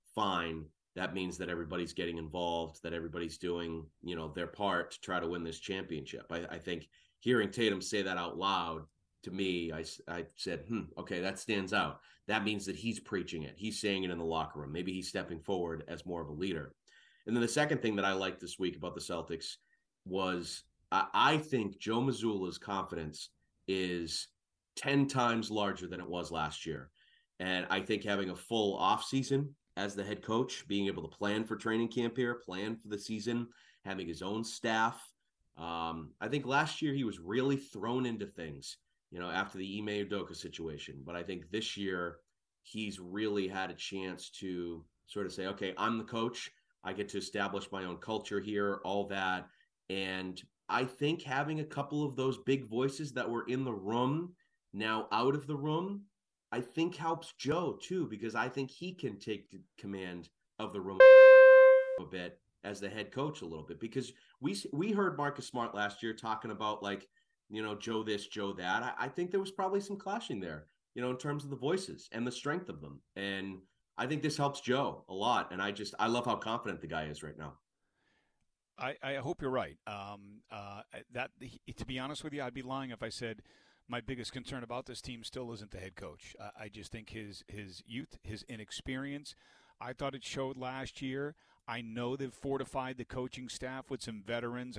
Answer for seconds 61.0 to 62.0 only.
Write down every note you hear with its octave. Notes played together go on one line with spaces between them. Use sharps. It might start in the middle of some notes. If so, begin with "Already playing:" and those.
Already playing: C5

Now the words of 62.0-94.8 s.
a bit as the head coach a little bit. Because we we heard Marcus Smart last year talking about like you know, Joe this, Joe that. I, I think there was probably some clashing there, you know, in terms of the voices and the strength of them. And I think this helps Joe a lot. And I just, I love how confident the guy is right now. I, I hope you're right. Um, uh, that to be honest with you, I'd be lying if I said my biggest concern about this team still isn't the head coach. I, I just think his his youth, his inexperience. I thought it showed last year. I know they've fortified the coaching staff with some veterans.